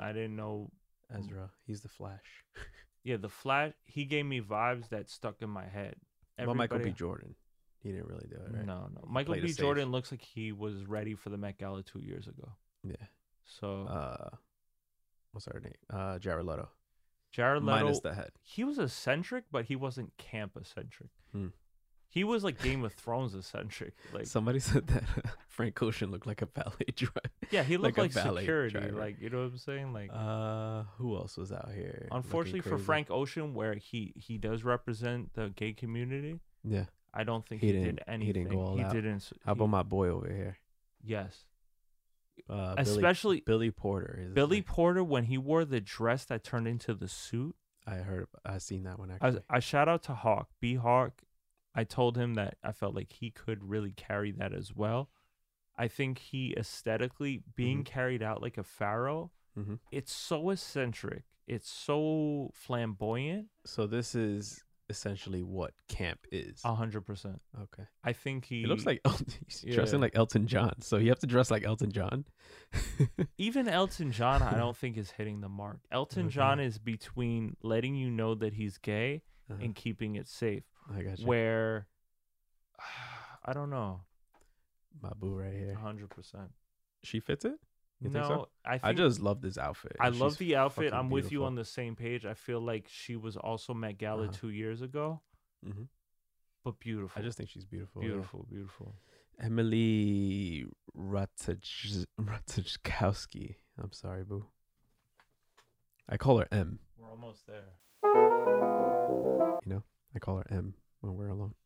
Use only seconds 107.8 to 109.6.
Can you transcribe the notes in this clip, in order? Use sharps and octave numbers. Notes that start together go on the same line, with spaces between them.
G#4
B2 A4
B2 A#4
G#3 B4
B3 F4
C2
B2
C2
C2
F3 E4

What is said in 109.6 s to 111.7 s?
You know, I call her M when we're alone.